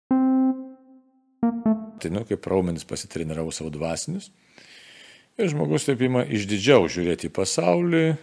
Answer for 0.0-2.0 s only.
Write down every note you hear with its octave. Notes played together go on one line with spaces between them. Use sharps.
C4
A#3
A3